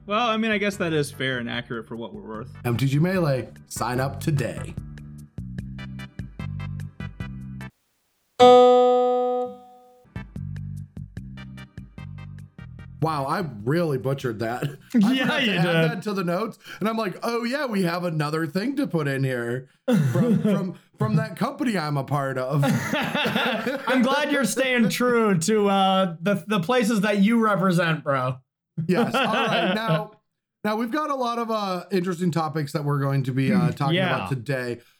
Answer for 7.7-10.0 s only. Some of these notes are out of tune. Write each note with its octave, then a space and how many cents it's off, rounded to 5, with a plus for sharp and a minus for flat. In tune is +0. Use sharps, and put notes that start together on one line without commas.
B3 +10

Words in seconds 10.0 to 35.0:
Wow, I really butchered that. I Yeah, you add did. that to the notes, and I'm like, oh yeah, we have another thing to put in here from from from that company I'm a part of. I'm glad you're staying true to uh, the the places that you represent, bro. yes. All right. Now, now we've got a lot of uh, interesting topics that we're going to be uh, talking Yeah. about today.